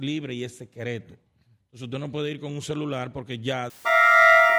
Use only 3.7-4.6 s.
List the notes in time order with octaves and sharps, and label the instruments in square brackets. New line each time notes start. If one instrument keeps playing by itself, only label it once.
[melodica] E5 F5 A#5 D6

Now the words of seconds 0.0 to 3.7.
libre y es secreto. Entonces usted no puede ir con un celular porque ya